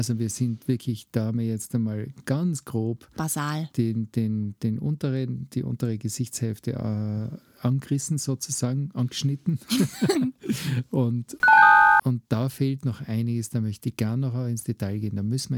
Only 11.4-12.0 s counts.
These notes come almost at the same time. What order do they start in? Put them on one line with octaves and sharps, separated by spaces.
F#6 A5 G#5 G6 D#6